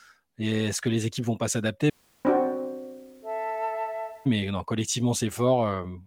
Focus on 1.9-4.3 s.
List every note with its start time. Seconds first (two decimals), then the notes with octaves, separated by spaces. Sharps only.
2.25 C4 D4 F#4
3.24 A4 E5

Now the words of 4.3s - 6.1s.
Mais non, collectivement, c'est fort.